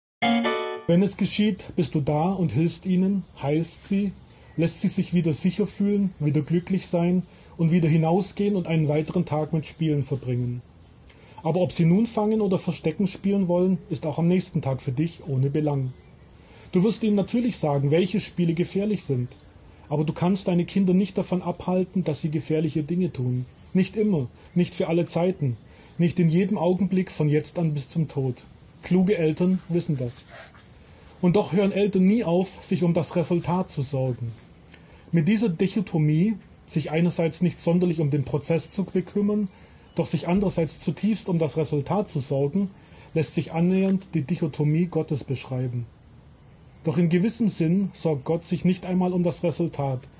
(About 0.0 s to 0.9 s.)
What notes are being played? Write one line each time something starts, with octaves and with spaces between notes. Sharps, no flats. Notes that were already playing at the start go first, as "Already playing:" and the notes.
A#3 B3 C#4 F5
F#4 A4 B4 D5 D#5